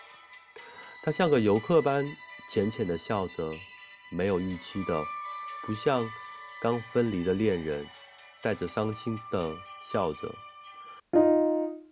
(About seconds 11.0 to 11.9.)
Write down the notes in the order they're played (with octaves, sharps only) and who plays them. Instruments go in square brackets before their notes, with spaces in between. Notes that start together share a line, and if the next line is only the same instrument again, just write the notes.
[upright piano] D#4 F4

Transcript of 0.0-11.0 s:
他像个游客般。浅浅的笑着，没有预期的，不像刚分离的恋人，带着伤心的笑着。